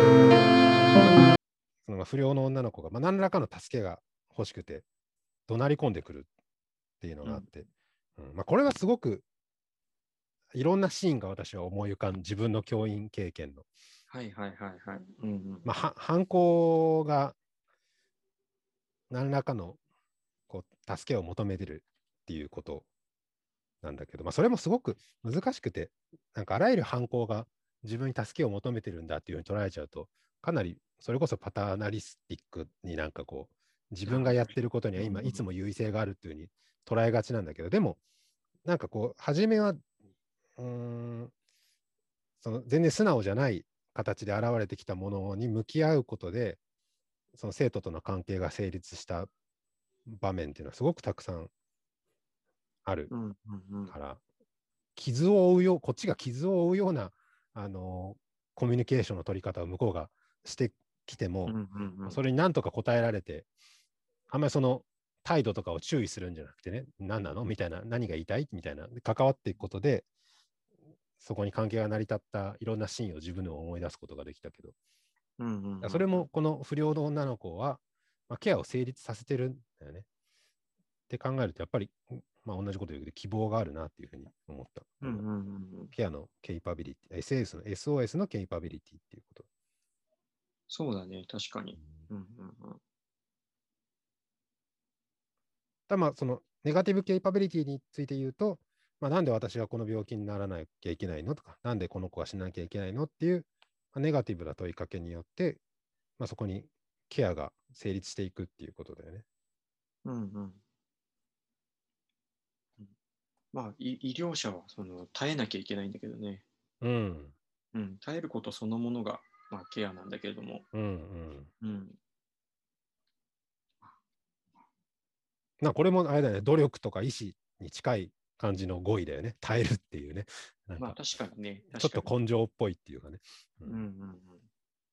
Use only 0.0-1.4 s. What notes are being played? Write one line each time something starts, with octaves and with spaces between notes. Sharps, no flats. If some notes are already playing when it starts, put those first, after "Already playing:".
Already playing: A2 C3 A#4
F4
G3
F3
C3 E3